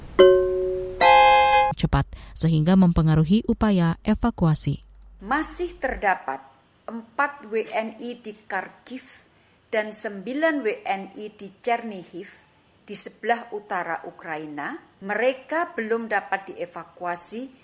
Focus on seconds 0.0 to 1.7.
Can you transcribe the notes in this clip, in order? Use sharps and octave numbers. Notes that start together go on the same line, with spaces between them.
F#4 C#5
C5 F5 G#5 A5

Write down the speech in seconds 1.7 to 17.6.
cepat, sehingga mempengaruhi upaya evakuasi masih terdapat 4 WNI di Kharkiv dan 9 WNI di Chernihiv di sebelah utara Ukraina, mereka belum dapat dievakuasi